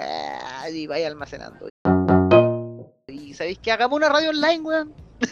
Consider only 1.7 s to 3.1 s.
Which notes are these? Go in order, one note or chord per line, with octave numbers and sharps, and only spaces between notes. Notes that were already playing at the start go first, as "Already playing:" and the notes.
F#2
F#2
A#2 D#5